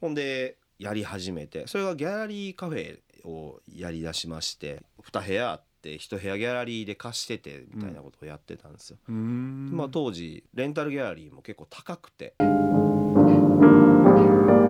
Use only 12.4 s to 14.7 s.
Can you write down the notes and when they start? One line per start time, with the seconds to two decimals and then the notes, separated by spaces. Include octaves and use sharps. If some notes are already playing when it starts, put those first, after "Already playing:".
Already playing: G#1 G2 D3 G#3 F5
12.71 G#1 G2 D3 G#3
13.15 G#1 G2 D3 F3 A#3
13.59 G#1 G2 D3 F3 A#3
14.04 A#1 G#2 G3 A#3
14.48 G3 A#3 D5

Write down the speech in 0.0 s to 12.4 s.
ほんでやり始めてそれがギャラリーカフェをやりだしまして2部屋あって1部屋ギャラリーで貸しててみたいなことをやってたんですよ。うーん。まあ、当時レンタルギャラリーも結構高くて。